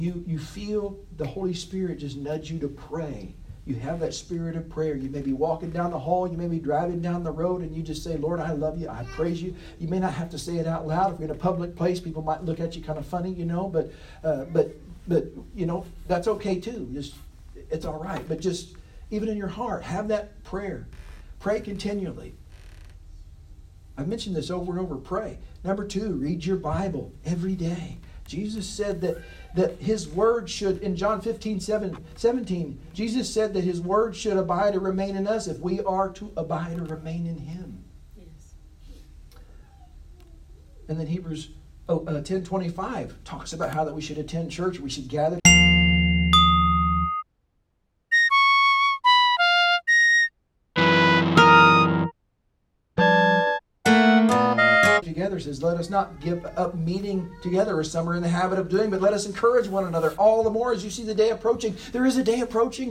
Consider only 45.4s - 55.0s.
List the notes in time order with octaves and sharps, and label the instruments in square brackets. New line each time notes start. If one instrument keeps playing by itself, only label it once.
[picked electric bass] D#2 F3 [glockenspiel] C7 F7
[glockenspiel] D#6
[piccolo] A#6
C#6
B5
F5
A#6
[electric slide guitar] F#2 E3 [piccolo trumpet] B4
[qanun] A#4 [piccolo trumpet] D#6
[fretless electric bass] F3 G3 [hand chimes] B4 D5 [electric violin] A5 G#6
[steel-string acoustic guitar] A3 A#3 E4 [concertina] F#5
[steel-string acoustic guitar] A#2 F4 [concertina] B3
[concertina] D#5 F5
[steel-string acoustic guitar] G#3 C#5